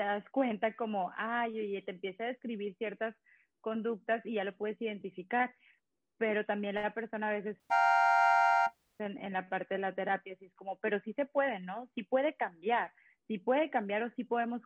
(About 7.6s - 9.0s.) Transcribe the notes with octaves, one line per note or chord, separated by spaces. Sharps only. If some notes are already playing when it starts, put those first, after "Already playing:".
F5 G5 A#5